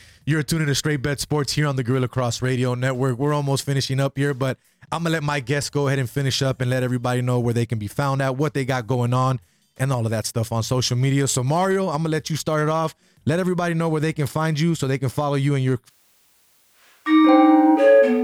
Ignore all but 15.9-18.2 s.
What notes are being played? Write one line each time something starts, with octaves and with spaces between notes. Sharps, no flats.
D#4 D6 A#6 C#7
D4 C5 G5
A4 C#5
B3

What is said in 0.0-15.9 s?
You're tuning to Straight Bet Sports here on the Guerilla Cross Radio Network. We're almost finishing up here, but I'm gonna let my guests go ahead and finish up and let everybody know where they can be found at, what they got going on, and all of that stuff on social media. So Mario, I'm gonna let you start it off. Let everybody know where they can find you so they can follow you and your